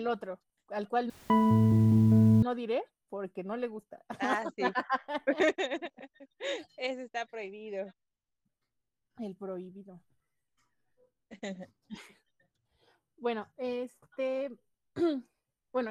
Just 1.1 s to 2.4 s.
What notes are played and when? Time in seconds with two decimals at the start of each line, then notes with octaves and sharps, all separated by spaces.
1.30 A3 B5
1.50 A2
1.71 A2
1.92 A2
2.12 A3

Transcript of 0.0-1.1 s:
el otro, al cual